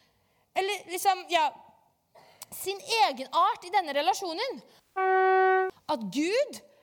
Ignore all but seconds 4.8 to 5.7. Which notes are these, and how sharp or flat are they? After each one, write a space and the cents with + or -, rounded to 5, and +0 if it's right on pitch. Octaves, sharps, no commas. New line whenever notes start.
F#4 +30